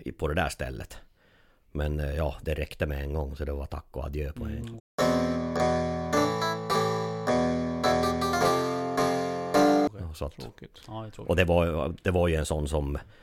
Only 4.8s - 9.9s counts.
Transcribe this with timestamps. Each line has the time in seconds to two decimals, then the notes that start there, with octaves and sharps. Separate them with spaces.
4.99 E2 B2 C4
5.56 E2 B2
6.13 A2 E3 D4
6.42 E4
6.70 A2 E3 G4
7.27 E2 B2
7.84 E2 B2 E4
8.03 G4
8.22 G4
8.33 F4
8.41 F2 C3 F3 G4
8.98 F2 C3 F3
9.54 G2 D3 F3 F4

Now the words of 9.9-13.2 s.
okej. Ja, så att. Ja, det och det var, det var ju en sån som